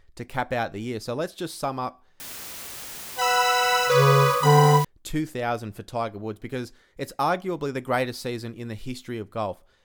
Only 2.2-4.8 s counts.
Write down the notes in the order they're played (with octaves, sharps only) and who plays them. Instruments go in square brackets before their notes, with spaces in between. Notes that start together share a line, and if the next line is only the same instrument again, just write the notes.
[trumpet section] B4 F#5 [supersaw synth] B5 E6
[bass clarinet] C#3 [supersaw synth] B4 [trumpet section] C#5 D6 D#6
[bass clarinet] D3 [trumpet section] G#3 B3 C4 [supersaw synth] B5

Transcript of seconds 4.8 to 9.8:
2000 for Tiger Woods because it's arguably the greatest season in the history of golf.